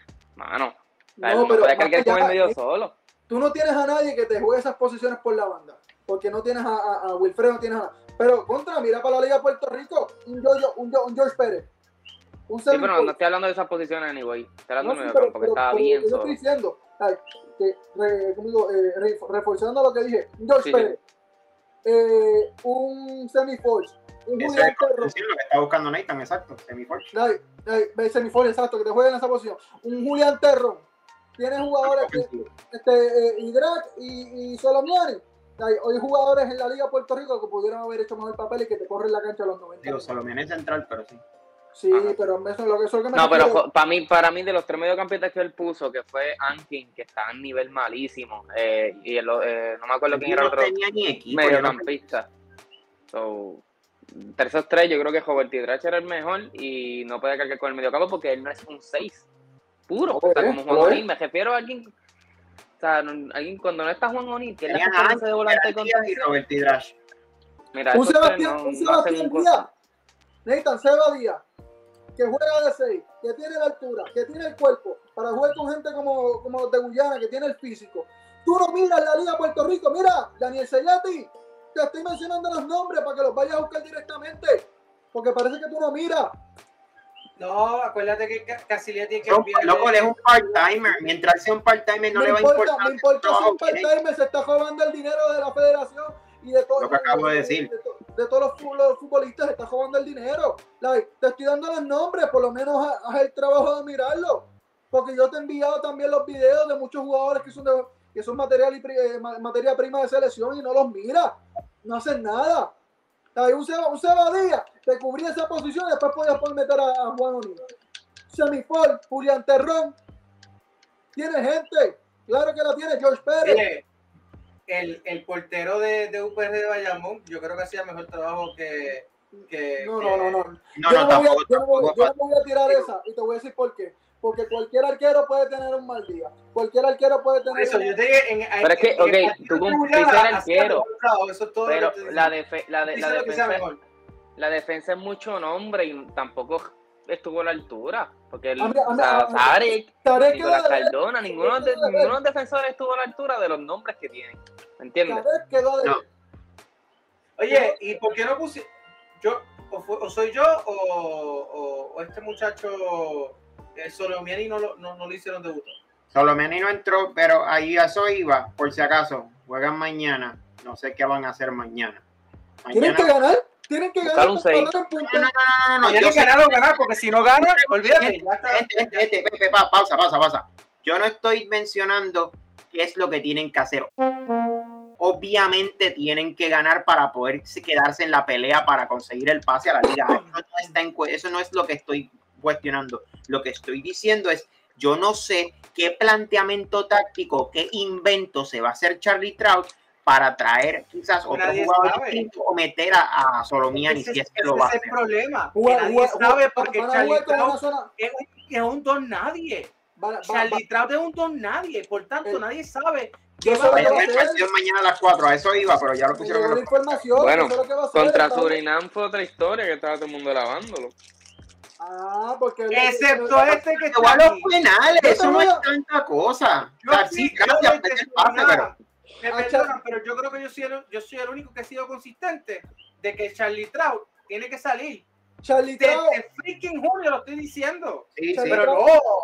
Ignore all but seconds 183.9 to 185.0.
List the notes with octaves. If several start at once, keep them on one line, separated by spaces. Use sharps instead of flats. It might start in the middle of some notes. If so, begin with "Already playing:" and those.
C4
A#3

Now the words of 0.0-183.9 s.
mano, No, pero puede cargar con el medio eh, solo. Tú no tienes a nadie que te juegue esas posiciones por la banda, porque no tienes a, a, a Wilfredo, no tienes a Pero contra, mira para la Liga de Puerto Rico, un, Yoyo- un, Yo- un George Pérez. Un Sí, pero no estoy hablando de esas posiciones, anyway. Estoy hablando No, de sí, medio pero- campo, que pero- estaba pero bien yo estoy diciendo, ay, que, re- digo, eh, re- reforzando lo que dije, un George Sí, sí. Pérez, eh, un semiforce, un Eso Julián es Terro, decir, lo que está buscando Nathan, exacto. Ve, semiforce, exacto, que te jueguen en esa posición, un Julián Terro, tienes jugadores que, este, eh, Idrac y, y hay, hay jugadores en la Liga Puerto Rico que pudieran haber hecho mejor papel y que te corren la cancha a los 90. Digo, solo viene central, pero sí. Sí, Ajá. pero eso es lo que, eso es lo que me No, pero para mí, para mí, de los tres mediocampistas que él puso, que fue Ankin, que está en nivel malísimo, eh, y el, eh, no me acuerdo quién era el no otro tenía ni equipo. yo no- mediocampista. So, entre esos tres, yo creo que Robert Drach era el mejor y no puede cargar con el mediocampo porque él no es un 6 puro. O sea, como. O'Neill, me refiero a alguien. O sea, no- alguien cuando no está Juan la Tenían a referencia de volante Díaz y. Robert Hidrash. Mira, un Sebastián, no, un Sebastián Díaz, Nathan Seba Díaz, que juega de 6, que tiene la altura, que tiene el cuerpo, para jugar con gente como, como los de Guyana, que tiene el físico. Tú no miras la Liga Puerto Rico, mira, Daniel Sellati, te estoy mencionando los nombres para que los vayas a buscar directamente, porque parece que tú no miras. No, acuérdate que Ca- Casillas tiene que enviarle- loco, él es un part-timer. Mientras sea un part-timer, no le va a importa, importar. me importa si trabajo un part-timer se está robando el dinero de la federación y de todos Lo que acabo de decir. de, to- de todos los, fu- los futbolistas se está robando el dinero. Like, te estoy dando los nombres, por lo menos haz, haz el trabajo de mirarlo. Porque yo te he enviado también los videos de muchos jugadores que son de, que son material y eh, ma- materia prima de selección y no los mira. No hacen nada. Un, Seba, un Seba Díaz te cubría esa posición y después podías poder meter a, a Juan O'Neill. Semifol, Julián Terrón. Tiene gente. Claro que la tiene George Pérez. El, el portero de, de UPR de Bayamón, yo creo que hacía mejor trabajo que. que No, no, no, no. No, yo, no, no voy a, tampoco. yo no voy- tampoco yo no me voy a tirar esa y te voy a decir por qué. Porque cualquier arquero puede tener un mal día. Cualquier arquero puede Por tener. eso yo te dije. En, Pero es que, en- ok, tú cumpliste el arquero. mejor trabajo, Eso es todo Pero la, defe- de- defensa, mejor. la defensa es mucho nombre y tampoco estuvo a la altura. Porque el, a mí- o sea, a mí- Tarek, Tarek Nicolás quedó de- Cardona, ninguno de, ninguno de los defensores estuvo a la altura de los nombres que tienen. ¿Me entiendes? Tarek quedó de- No. Oye, ¿y por qué no puse yo o, fue- o soy yo o, o- o este muchacho Solomiani no lo, no, no lo hicieron debutar? Solomeni no entró, pero ahí a eso iba, por si acaso. Juegan mañana. No sé qué van a hacer mañana. Tienen que Mañana. ganar. Tienen que ganar. un seis. No, no, no, no, no, Tienen que ganar o ganar, porque si no ganan, olvídate. Gente, gente, Pepe, pa- pausa, pausa, pausa. Yo no estoy mencionando qué es lo que tienen que hacer.